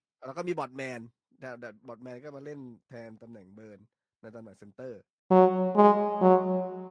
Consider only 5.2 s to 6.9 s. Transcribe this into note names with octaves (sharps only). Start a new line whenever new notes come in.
F#3
G#3
F#3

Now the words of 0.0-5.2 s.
แล้วก็มีบอทแมนแต่แต่บอทแมนก็มาเล่นแทนตำแหน่งเบิร์น ในตำแหน่ง center